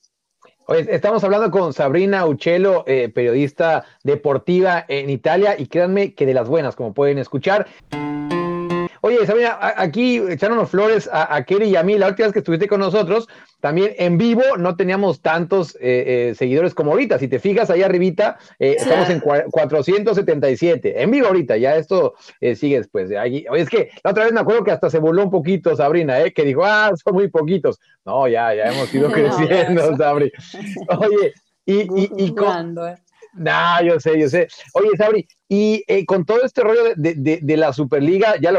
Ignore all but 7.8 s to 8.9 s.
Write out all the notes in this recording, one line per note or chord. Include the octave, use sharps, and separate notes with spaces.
D3
F3
F3